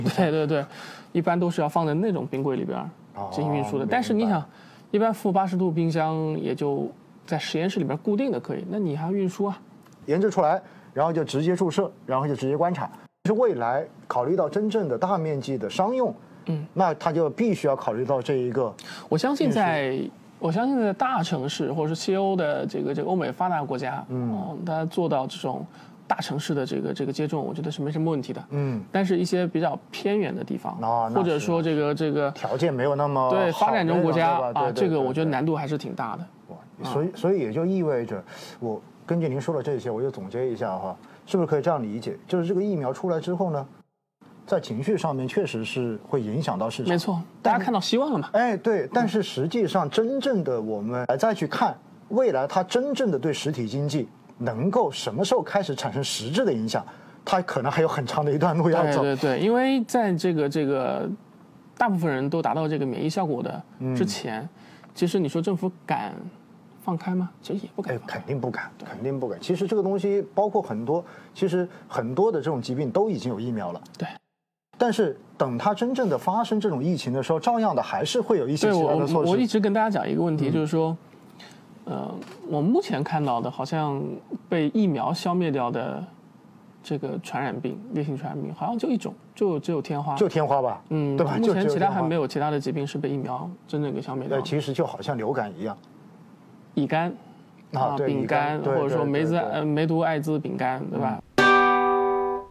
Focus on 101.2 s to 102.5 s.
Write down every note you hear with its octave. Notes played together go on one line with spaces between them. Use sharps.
B3 G4 D5